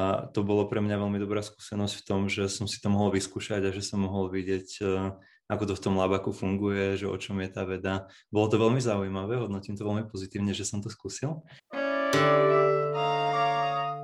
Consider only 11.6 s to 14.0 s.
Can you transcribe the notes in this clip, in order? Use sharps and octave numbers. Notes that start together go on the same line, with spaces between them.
C#4 E4 D5
D3 G4
E5
C#4 D#4 F5 A#5 D#6
C#5 A#5 D6
D#6